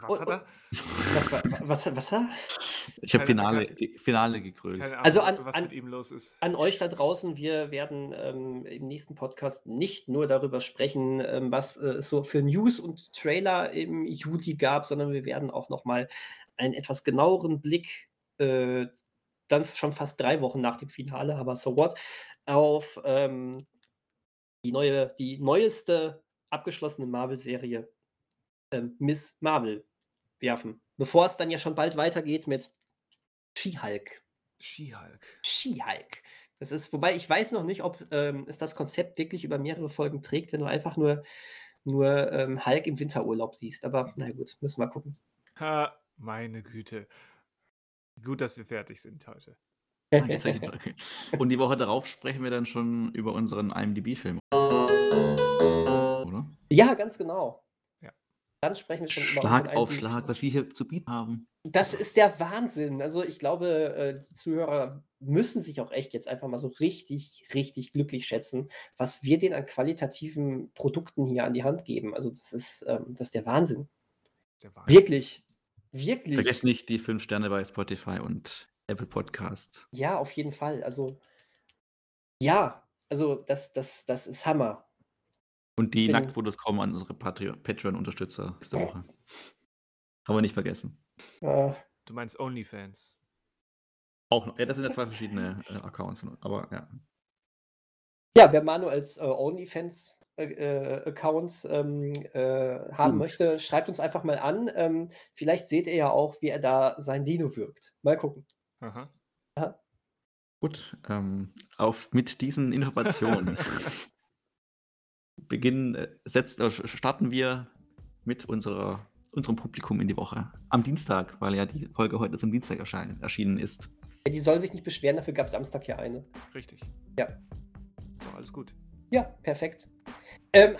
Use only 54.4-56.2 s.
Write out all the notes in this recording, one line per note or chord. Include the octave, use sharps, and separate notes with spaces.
C#3
B2
G#4
D2
B4
E2
C3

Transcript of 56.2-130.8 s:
oder? ja, ganz genau. Dann sprechen wir schon über Schlag unseren auf. Schlag, was wir hier zu bieten haben. Das ist der Wahnsinn. Also ich glaube, äh, die Zuhörer müssen sich auch echt jetzt einfach mal so richtig, richtig glücklich schätzen, was wir denen an qualitativen Produkten hier an die Hand geben. Also das ist, ähm, das ist der Wahnsinn. Der Wahnsinn. Wirklich. Wirklich. Vergesst nicht die fünf Sterne bei Spotify und Apple Podcast. Ja, auf jeden Fall. Also, ja, also das, das, das ist Hammer. Und die bin- Nacktfotos kommen an unsere Patreon-Unterstützer nächste Woche. Haben wir nicht vergessen. Äh, Du meinst OnlyFans. Auch noch. Ja, das sind ja zwei verschiedene äh, Accounts. Aber ja. ja, wer Manuels äh, OnlyFans-Accounts ähm, äh, haben Gut. möchte, schreibt uns einfach mal an. Ähm, vielleicht seht ihr ja auch, wie er da sein Dino wirkt. Mal gucken. Aha. Gut. Ähm, auf, mit diesen Informationen beginnen, äh, setzt, äh, starten wir mit unserer, unserem Publikum in die Woche. Am Dienstag, weil ja die Folge heute zum Dienstag erscheinen, erschienen ist. Ja, die sollen sich nicht beschweren, dafür gab es Samstag ja eine. Richtig. Ja. So, alles gut. Ja, perfekt. Ähm,